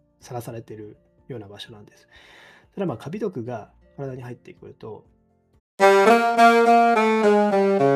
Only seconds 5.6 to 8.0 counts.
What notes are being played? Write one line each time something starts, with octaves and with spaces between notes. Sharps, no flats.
G3
A3
A#3
A#3
A#3
A3
G#3
G3
C#3